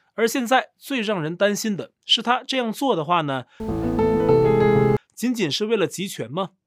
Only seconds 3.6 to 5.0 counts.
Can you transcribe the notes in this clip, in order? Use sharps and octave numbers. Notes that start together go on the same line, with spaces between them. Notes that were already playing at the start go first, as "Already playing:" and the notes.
Already playing: A3
A1
B3
A1 A4
A1
B4
C3 A4
G#3 G#4
G#3 G#4
C3